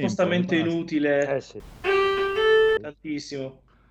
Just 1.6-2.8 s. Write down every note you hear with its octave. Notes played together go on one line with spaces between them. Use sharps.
G4
A4